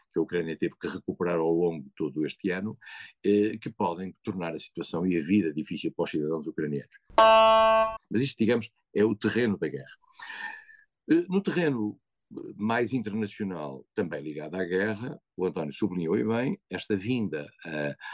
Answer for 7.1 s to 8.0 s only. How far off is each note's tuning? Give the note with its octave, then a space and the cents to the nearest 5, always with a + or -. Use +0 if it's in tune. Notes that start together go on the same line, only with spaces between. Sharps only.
A3 +15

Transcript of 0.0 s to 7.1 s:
que a Ucrânia teve que recuperar ao longo de todo este ano, eh, que podem tornar a situação e a vida difícil para os cidadãos ucranianos.